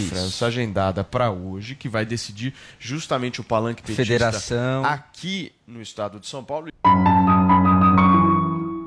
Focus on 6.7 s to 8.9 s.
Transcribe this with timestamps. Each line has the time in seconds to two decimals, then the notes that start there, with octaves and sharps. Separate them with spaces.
6.85 F#2 B5
7.06 F#2 A5
7.27 F#2 D#6
7.49 F#2 B5
7.65 D#6
7.71 F#2
7.81 D#6
7.92 F#2
7.98 C#6
8.14 E3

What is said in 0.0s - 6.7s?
França agendada para hoje, que vai decidir justamente o palanque petista Federação. aqui no estado de São Paulo.